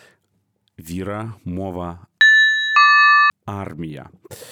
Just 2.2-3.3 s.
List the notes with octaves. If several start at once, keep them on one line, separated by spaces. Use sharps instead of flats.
A6
D6